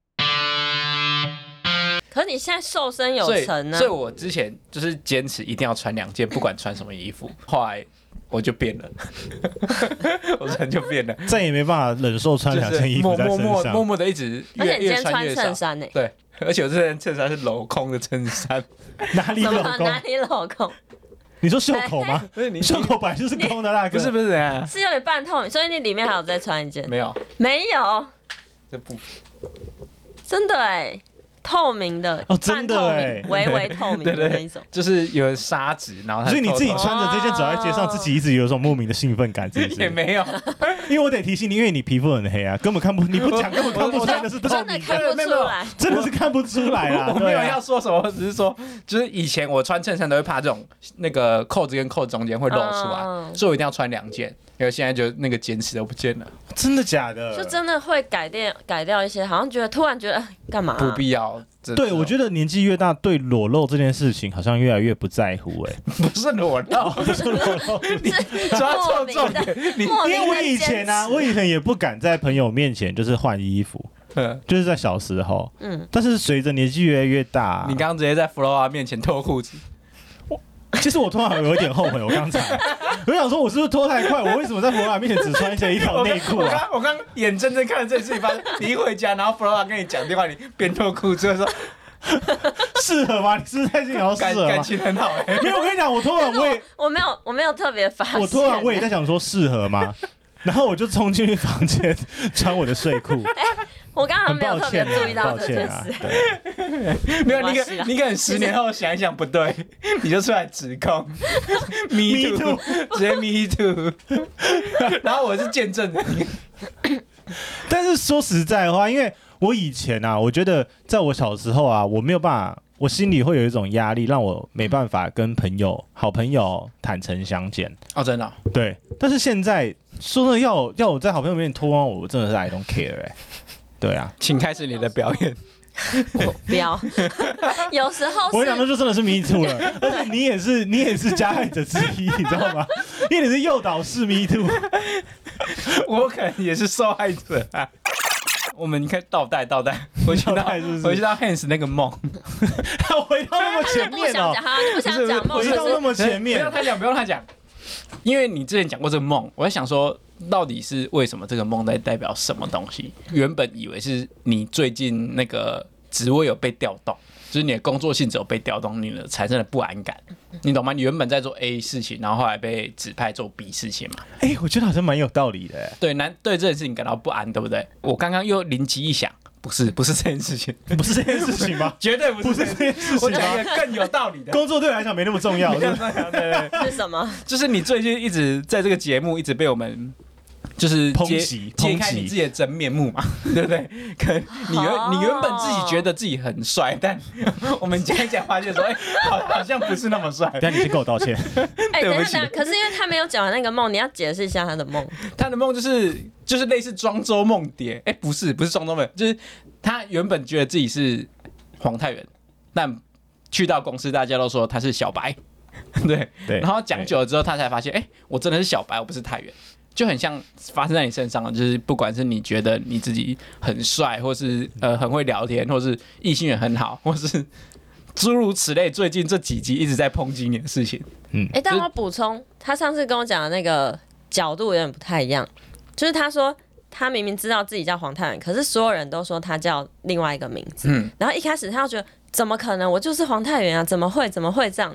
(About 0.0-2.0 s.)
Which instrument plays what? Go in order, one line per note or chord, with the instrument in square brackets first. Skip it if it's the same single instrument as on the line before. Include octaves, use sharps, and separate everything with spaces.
[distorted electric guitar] D3
F3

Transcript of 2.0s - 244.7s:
可是你现在瘦身有成呢、啊，所以我之前就是坚持一定要穿两件，不管穿什么衣服，后来。我就变了，我人就变了， 再也没办法忍受穿两件衣服在身上，默默默默的一直越越穿越少。对，而且我这件衬衫是镂空的衬衫，哪里镂空？哪里镂空？你说袖口吗？不是，你袖口本来就是空的那个，不是不是啊，是有点半透明，所以你里面还有再穿一件？没有，没有，这不真的哎。透明的哦，真的哎，微微透明的那一种，就是有纱质，然后所以你自己穿着这件走在街上，自己一直有一种莫名的兴奋感，是不是？也没有，因为我得提醒你，因为你皮肤很黑啊，根本看不，你不讲 根本看不出来的是真的看不出来，真的是看不出来啊！我没有要说什么，只是说，就是以前我穿衬衫都会怕这种那个扣子跟扣子中间会露出来，所以我一定要穿两件。因为现在就那个坚持都不见了， 真的假的？就真的会改变改掉一些，好像觉得突然觉得 干嘛、啊？不必要。对，我觉得年纪越大，对裸露这件事情好像越来越不在乎、欸。哎，不是裸露， 不是裸露，你抓错重点。你因为我以前啊，我以前也不敢在朋友面前就是换衣服，嗯，就是在小时候，嗯。但是随着年纪越来越大，你刚刚直接在 Flora 面前脱裤子。其实我突然有一点后悔，我刚才我想说，我是不是脱太快？我为什么在 Flora 面前只穿下一条 内裤啊？我刚眼睁睁看着这件事情发生， 你一回家，然后 Flora 跟你讲电话，你边脱裤子说 适合吗？你是不是在这里适合感情很好哎、欸。没有，我跟你讲，我脱完我也我没有我没有特别发现，我脱完我也在想说适合吗？然后我就冲进去房间穿我的睡裤。我刚刚没有特别注意到这件事，没有你可你可能十年后想一想不对，你就出来指控，me too，直接 me too，然后我是见证人。但是说实在的话，因为我以前啊，我觉得在我小时候啊，我没有办法，我心里会有一种压力，让我没办法跟朋友、好朋友坦诚相见。哦，真的、哦？对。但是现在说的要要我在好朋友面前脱光，我真的是 I don't care 哎、欸。对啊，请开始你的表演。我不要，有时候我想说就真的是迷途了， 而且你也是你也是加害者之一，你知道吗？因为你是诱导式迷途我可能也是受害者啊。我们你看倒带倒带，回去到 回去到 Hans 那个梦，他回到那么前面哦，不想讲梦，回到那么前面，不用他讲，不用他讲，因为你之前讲过这个梦，我在想说。到底是为什么这个梦在代表什么东西？原本以为是你最近那个职位有被调动，就是你的工作性质有被调动，你的产生了不安感，你懂吗？你原本在做 A 事情，然后后来被指派做 B 事情嘛？哎、欸，我觉得好像蛮有道理的。对，难对这件事情感到不安，对不对？我刚刚又灵机一想。不是不是这件事情，不是这件事情吗？绝对不是，不是这件事情， 我觉得更有道理的。工作对我来讲没那么重要， 对对对。是什么？就是你最近一直在这个节目一直被我们就是抨击，揭开你自己的真面目嘛， 对不对？可能你原你原本自己觉得自己很帅，但我们讲一讲发现说，哎，好好像不是那么帅。但你先跟我道歉，哎， 对不起。可是因为他没有讲完那个梦，你要解释一下他的梦。他的梦就是。就是类似庄周梦蝶，哎、欸，不是，不是庄周梦，就是他原本觉得自己是黄太元，但去到公司，大家都说他是小白，对对，然后讲久了之后，他才发现，哎、欸，我真的是小白，我不是太元，就很像发生在你身上，就是不管是你觉得你自己很帅，或是呃很会聊天，或是异性缘很好，或是诸如此类，最近这几集一直在抨击你的事情，嗯，哎、欸，但我补充，他上次跟我讲的那个角度有点不太一样。就是他说，他明明知道自己叫黄太元，可是所有人都说他叫另外一个名字。嗯，然后一开始他就觉得怎么可能，我就是黄太元啊，怎么会怎么会这样？